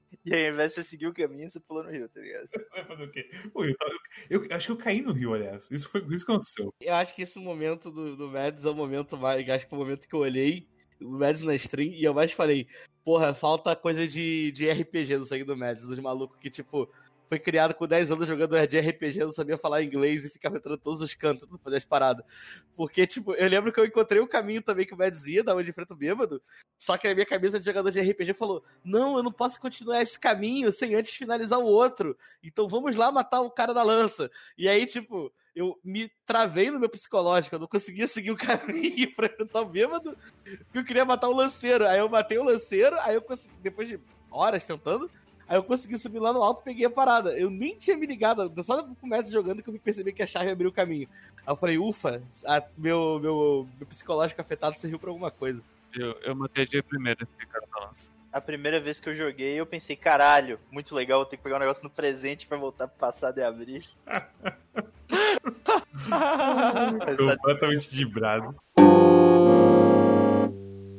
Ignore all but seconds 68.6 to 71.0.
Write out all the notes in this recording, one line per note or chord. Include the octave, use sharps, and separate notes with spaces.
G2 F3 F#4 G#5
G#2 A#3 C#4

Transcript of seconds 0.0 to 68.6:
E aí, ao invés de você seguir o caminho, você pulou no rio, tá ligado? Vai fazer o quê? eu, eu, eu, acho que eu caí no rio, aliás. Isso foi isso que aconteceu. Eu acho que esse momento do, do Mads é o momento mais. Acho que é o momento que eu olhei o Mads na stream e eu mais falei, porra, falta coisa de, de RPG no sangue do Mads, dos malucos que, tipo, foi criado com 10 anos jogando de RPG, não sabia falar inglês e ficava entrando todos os cantos pra fazer as paradas. Porque, tipo, eu lembro que eu encontrei o um caminho também que o Mads ia, da onde enfrenta o bêbado, só que a minha cabeça de jogador de RPG falou: Não, eu não posso continuar esse caminho sem antes finalizar o outro. Então vamos lá matar o cara da lança. E aí, tipo, eu me travei no meu psicológico, eu não conseguia seguir o caminho pra enfrentar o bêbado, porque eu queria matar o lanceiro. Aí eu matei o lanceiro, aí eu consegui, depois de horas tentando, Aí eu consegui subir lá no alto e peguei a parada. Eu nem tinha me ligado, só no começo jogando que eu fui perceber que a chave abriu o caminho. Aí eu falei, ufa, a, meu, meu, meu psicológico afetado serviu pra alguma coisa. Eu, eu matei de primeiro esse lança. A primeira vez que eu joguei, eu pensei, caralho, muito legal, eu tenho que pegar um negócio no presente pra voltar pro passado e abrir. Completamente dibrado.